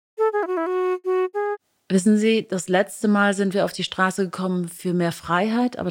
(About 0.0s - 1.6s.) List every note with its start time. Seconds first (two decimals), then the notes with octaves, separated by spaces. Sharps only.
0.18 A4
0.33 G#4
0.43 E4
0.47 F#4
0.57 E4
0.66 F#4
1.05 F#4
1.34 G#4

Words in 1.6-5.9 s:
wissen Sie, das letzte Mal sind wir auf die Straße gekommen für mehr Freiheit, aber